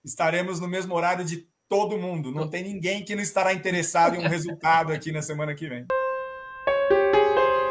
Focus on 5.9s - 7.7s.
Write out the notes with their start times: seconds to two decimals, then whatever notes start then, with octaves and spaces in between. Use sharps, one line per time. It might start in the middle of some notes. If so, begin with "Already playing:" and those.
Already playing: C5
6.67 C#5
6.90 G4
7.13 G#4
7.37 C5